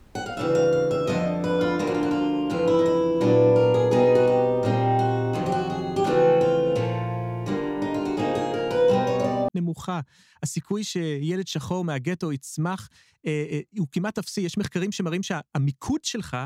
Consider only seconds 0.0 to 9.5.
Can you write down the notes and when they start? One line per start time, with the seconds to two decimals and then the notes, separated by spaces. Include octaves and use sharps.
0.15 F#5
0.26 F5
0.37 D2 C#3 E3 E5
0.55 F5
0.73 F5
0.91 E5
1.07 F2 D3 F3 D#5
1.44 B4
1.61 F4
1.79 D2 D3 F3 A#3 F4
1.87 F#4
1.94 F4
2.03 F#4
2.11 F4
2.50 F2 C#3 E3 F4
2.67 E4
2.79 D#4
2.86 E4
3.21 A#2 F#3 B3 D4
3.56 A#4
3.74 G#4
3.91 B2 G3 C4 D#4 G#4
4.15 F#4
4.27 G4
4.63 A#2 G3 C4 D#4
4.99 F#4
5.33 F2 C3 D#3 F#3
5.46 G4
5.52 F#4
5.70 G#4
5.96 G4
6.04 F2 C#3 E3 A3 C4 F#4
6.41 F4
6.75 A#2 F3 A3 C#4
7.46 D3 G3 A#3
7.82 D#4
7.94 F4
8.05 F#4
8.17 C#3 F3 A#3 D#4 G#4
8.35 G#4
8.54 A#4
8.71 B4
8.88 B2 G3 C4 D#4 C5
9.07 C#5
9.20 C#5
9.24 D5